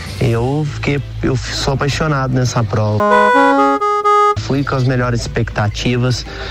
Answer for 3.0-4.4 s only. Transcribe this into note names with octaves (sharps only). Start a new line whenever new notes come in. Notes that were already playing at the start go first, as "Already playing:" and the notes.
Already playing: G#3
B4
C#4
G#4
G#4
G#4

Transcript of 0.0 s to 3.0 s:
Eu fiquei, eu sou apaixonado nessa prova.